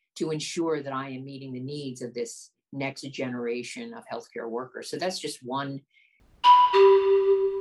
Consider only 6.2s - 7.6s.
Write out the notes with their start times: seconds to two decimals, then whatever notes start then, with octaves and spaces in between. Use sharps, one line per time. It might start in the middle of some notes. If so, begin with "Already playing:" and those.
6.44 B5
6.73 G4